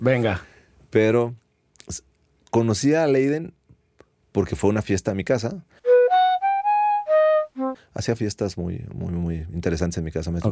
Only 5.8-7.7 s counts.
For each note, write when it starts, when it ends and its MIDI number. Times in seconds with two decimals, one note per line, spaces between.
5.86 6.07 71
6.10 6.35 78
6.42 6.61 79
6.63 6.96 80
7.08 7.38 75
7.56 7.68 60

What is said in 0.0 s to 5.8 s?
Venga. Pero conocí a Leiden porque fue una fiesta en mi casa.